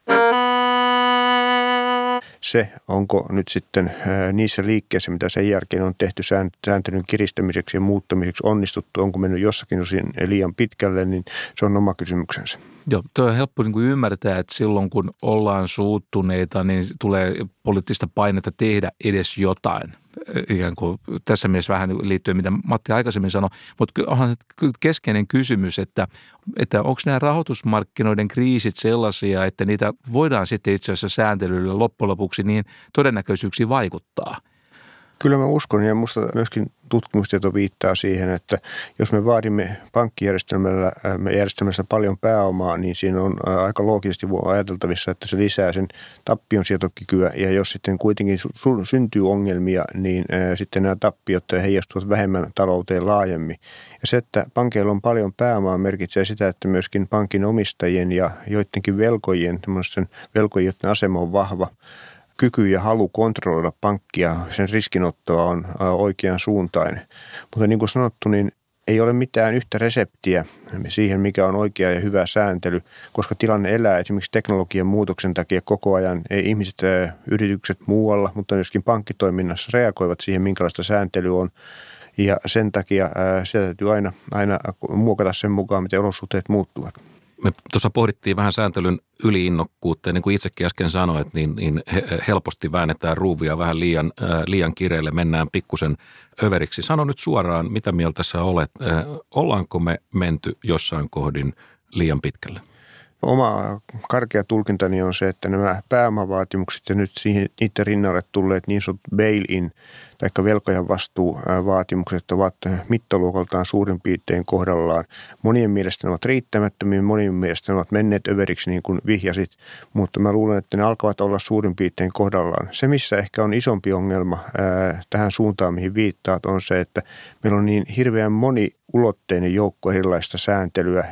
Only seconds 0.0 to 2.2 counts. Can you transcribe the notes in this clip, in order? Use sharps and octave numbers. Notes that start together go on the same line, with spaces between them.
C#3 G3 A#3
B3